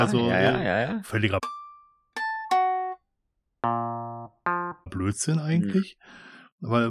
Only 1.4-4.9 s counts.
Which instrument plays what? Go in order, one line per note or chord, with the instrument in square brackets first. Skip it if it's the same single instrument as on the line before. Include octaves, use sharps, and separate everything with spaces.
[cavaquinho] D6
A5
F#4
[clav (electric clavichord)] A#2
F3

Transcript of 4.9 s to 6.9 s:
Blödsinn eigentlich. Mhm. Weil